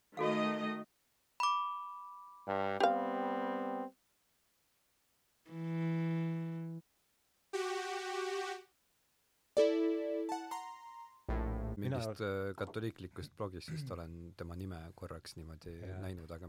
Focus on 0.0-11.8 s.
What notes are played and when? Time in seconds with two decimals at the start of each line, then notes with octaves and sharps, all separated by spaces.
0.17 D#3 A3 F#4 A4 D#5 F5
1.40 B5 D6
2.47 G2
2.80 G3 B3 C4 G4 F5
5.51 E3
7.53 F#4 G4
9.57 E4 A4 D5
10.29 F#5 A5
10.51 A#5 C6
11.29 A#1 A2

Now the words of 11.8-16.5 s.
mingist mina... Äh, katoliiklikust blogist, sest olen tema nime korraks niimoodi ja. näinud, aga